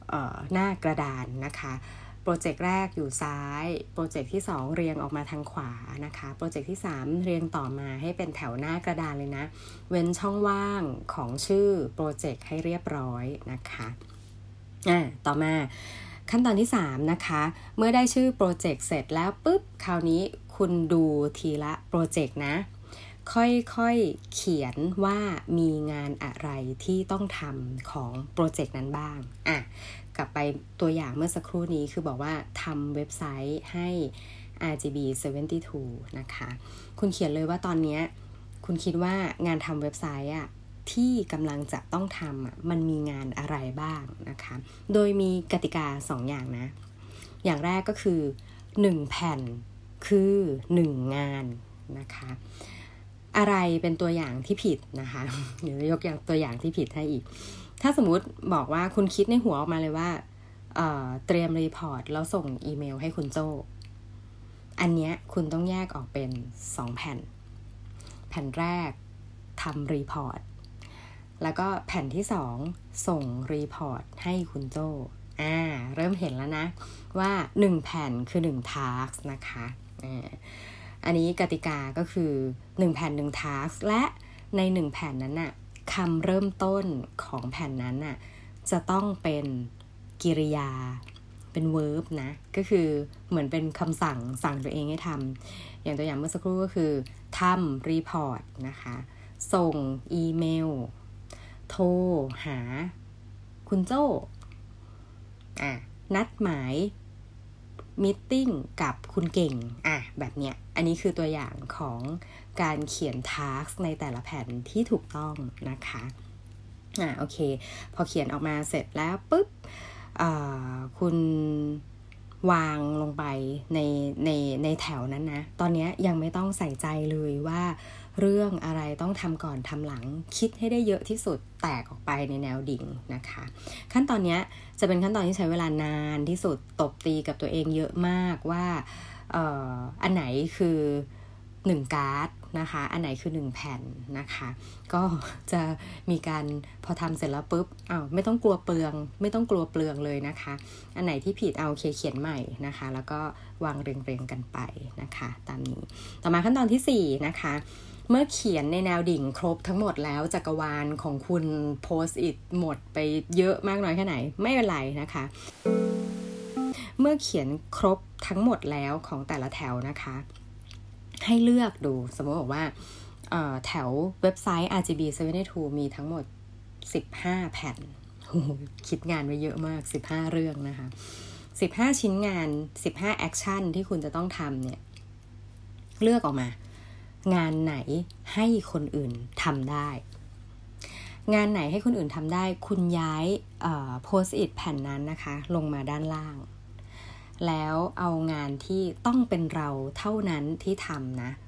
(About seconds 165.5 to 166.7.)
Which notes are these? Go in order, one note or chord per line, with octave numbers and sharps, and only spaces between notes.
F#3 A3 C4 A4 B4
C4